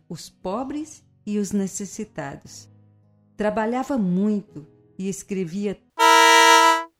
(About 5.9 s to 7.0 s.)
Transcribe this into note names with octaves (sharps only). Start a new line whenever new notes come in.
E4 A#4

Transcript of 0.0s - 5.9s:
os pobres e os necessitados. Trabalhava muito e escrevia